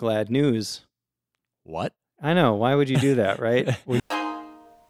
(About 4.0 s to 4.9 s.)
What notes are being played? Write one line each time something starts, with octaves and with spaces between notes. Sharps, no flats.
A#3 D#4 G#4 C6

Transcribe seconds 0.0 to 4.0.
glad news. What? I know. Why would you do that, right? when